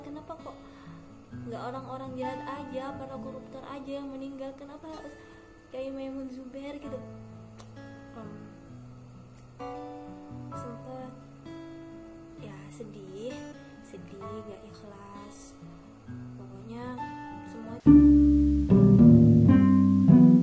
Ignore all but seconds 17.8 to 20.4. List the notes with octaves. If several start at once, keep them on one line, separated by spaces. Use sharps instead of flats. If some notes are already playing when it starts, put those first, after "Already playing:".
C#2 D4
D#1 B1 G3
A1 D#2 A#2
G2 C4
E3 F#3 A#3 B3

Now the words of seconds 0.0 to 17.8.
kenapa kok nggak orang-orang jahat aja para koruptor aja yang meninggal. Kenapa Kiai Maimun Zubair gitu? Hmm, sempet ya sedih sedih gak ikhlas. Pokoknya semua